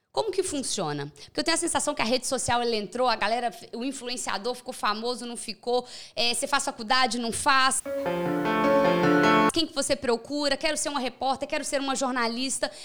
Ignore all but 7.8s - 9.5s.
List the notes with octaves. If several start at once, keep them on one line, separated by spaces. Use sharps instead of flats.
C#4
F3
D3
A3
C#4
F3
D3
A3